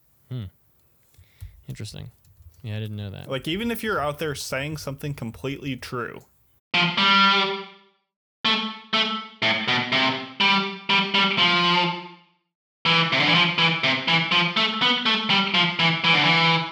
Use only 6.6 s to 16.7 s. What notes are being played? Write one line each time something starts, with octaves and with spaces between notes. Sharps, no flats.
F3
G3
A3
A3
A2
B2
C3
G3
G3
G3
F3
E3
C3
D3
E3
F3
E3
C3
E3
F3
A3
B3
A3
G3
F3
E3
E3
D3
E3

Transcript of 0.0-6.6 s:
Hmm. Interesting. Yeah, I didn't know that. Like even if you're out there saying something completely true,